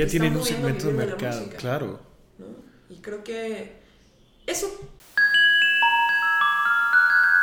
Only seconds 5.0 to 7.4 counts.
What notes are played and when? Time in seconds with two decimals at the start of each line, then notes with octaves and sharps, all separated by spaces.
5.18 G#6
5.34 F#7
5.62 E7
5.82 A#5
6.09 G#6
6.22 E6
6.41 D6
6.65 F6
6.93 F#6
7.10 G#6
7.24 G6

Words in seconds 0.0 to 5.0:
ya que tienen un segmento de mercado, música. claro. ¿no? Y creo que eso